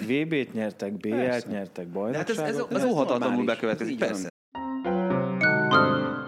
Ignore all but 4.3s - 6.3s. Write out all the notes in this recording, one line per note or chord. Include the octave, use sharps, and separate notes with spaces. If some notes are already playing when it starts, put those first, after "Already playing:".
C4 A#5
F#3 F4 B4 G5
C3
B2 D3 G#3 D#4 F#6 C#7
G2 A3 C4 C6 D#6 F6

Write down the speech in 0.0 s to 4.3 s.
VB-t nyertek, BL-t nyertek, De hát ez, ez, bajnokságot. ez ez óhatatlanul bekövetkezik, Így van, persze.